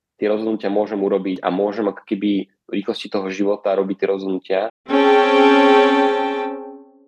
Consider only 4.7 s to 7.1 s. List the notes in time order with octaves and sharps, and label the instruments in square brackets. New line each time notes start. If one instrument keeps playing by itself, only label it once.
[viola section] C4 C#4 G#4 G5 A5